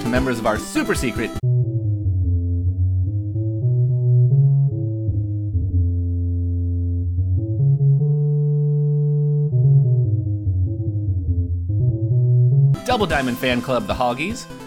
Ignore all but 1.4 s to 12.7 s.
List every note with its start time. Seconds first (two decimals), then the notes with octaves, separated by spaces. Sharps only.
1.43 B2
1.63 A2
1.84 G#2
2.04 F#2
2.24 F2
2.66 F#2
3.06 G#2
3.34 A2
3.61 B2
3.89 B2
4.30 C#3
4.71 A2
5.07 F#2
5.12 G#2
5.53 F2
5.62 F#2
5.70 F2
7.17 F#2
7.37 A2
7.59 C#3
7.79 C#3
7.99 D3
9.52 B2
9.64 C#3
9.84 B2
10.04 G#2
10.25 G#2
10.45 F#2
10.66 A2
10.78 A2
10.87 G#2
11.07 F#2
11.23 F#2
11.28 F2
11.69 G#2
11.80 B2
11.89 A2
12.10 B2
12.51 C#3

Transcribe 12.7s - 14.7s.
Double Diamond fan club, the Hoggies.